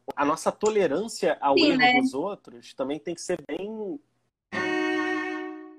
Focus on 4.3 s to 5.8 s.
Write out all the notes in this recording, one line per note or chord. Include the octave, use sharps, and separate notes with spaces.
D#4 F#4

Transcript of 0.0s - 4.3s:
a nossa tolerância ao Sim, erro né? dos outros também tem que ser bem